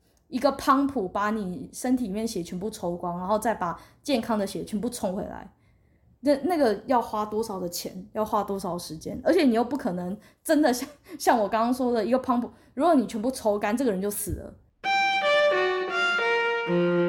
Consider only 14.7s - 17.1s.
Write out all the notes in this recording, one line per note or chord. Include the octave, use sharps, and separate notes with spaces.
G5
D5
F#4
F5
A#4
F3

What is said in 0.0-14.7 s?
一个泵浦把你身体里面血全部抽光，然后再把健康的血全部冲回来，那那个要花多少的钱，要花多少时间？而且你又不可能真的像像我刚刚说的一个泵浦，如果你全部抽干，这个人就死了。